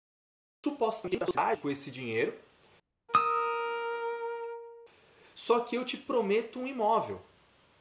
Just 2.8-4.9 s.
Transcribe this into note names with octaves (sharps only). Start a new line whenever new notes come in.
A#4 D#6 E6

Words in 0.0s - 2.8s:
supostamente com esse dinheiro,